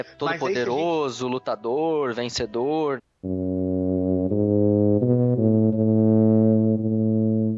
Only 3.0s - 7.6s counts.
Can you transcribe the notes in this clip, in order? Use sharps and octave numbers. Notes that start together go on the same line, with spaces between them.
F#2
G#2
B2
A2
A2
A2